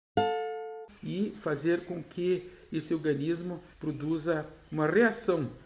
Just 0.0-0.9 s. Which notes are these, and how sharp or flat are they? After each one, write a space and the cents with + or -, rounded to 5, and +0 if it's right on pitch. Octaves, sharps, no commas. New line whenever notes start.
A4 +0 F5 +40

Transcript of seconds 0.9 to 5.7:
e fazer com que esse organismo produza uma reação